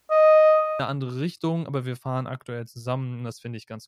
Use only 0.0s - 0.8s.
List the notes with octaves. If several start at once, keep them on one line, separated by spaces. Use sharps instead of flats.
D#5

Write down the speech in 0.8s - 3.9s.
eine andere Richtung, aber wir fahren aktuell zusammen und das finde ich ganz